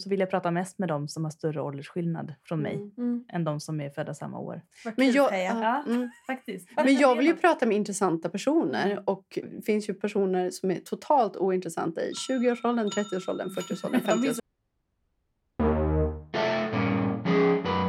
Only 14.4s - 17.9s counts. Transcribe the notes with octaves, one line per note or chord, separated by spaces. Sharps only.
D#2
A3 F4 A4 E5
G2 A#2 A#3 C#4
F3 G#3 C#4 G#4
F#2 B4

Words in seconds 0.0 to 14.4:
så vill jag prata mest med dem som har större åldersskillnad från mig Mm. Mm. än de som är födda samma år. Vad Men jag, Freja. ja, mm. faktiskt. Men jag vill ju prata med intressanta personer. Mm. Och det finns ju personer som är totalt ointressanta i 20-årsåldern, 30-årsåldern, 40-årsåldern, De finns